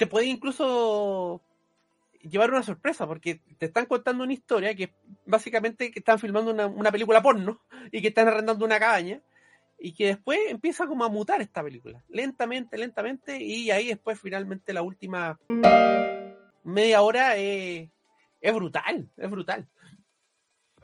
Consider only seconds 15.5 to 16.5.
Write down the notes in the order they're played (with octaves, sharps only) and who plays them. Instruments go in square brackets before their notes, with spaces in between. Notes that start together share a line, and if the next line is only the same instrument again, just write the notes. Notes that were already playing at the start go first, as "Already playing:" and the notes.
Already playing: [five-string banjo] A#3
[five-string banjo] G3 [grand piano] D#5 F5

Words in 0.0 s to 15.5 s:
puede incluso llevar una sorpresa, porque te están contando una historia que básicamente que están filmando una, una película porno y que están arrendando una cabaña y que después empieza como a mutar esta película, lentamente, lentamente, y ahí después finalmente la última